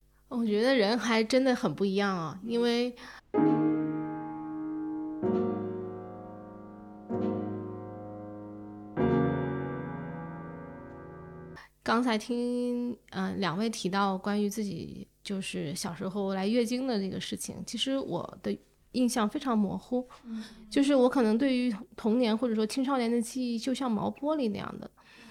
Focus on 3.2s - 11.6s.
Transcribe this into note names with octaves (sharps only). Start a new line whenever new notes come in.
D#3 A#3 D#4 G#4
G#2 F#3 A#3
G#2 F#3 A#3
E2 C#3 F#3 A#3